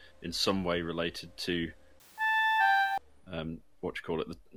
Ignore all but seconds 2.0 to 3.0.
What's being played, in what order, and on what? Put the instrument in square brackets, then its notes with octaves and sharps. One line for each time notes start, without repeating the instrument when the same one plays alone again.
[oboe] A5
G5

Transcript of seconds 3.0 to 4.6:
um, what you call it. The,